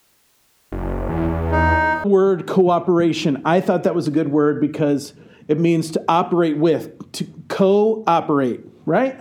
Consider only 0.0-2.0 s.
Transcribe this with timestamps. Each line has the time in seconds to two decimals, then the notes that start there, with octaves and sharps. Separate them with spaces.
0.72 F#1
1.09 E2
1.51 D#4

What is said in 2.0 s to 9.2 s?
word cooperation. I thought that was a good word because it means to operate with, to cooperate, right?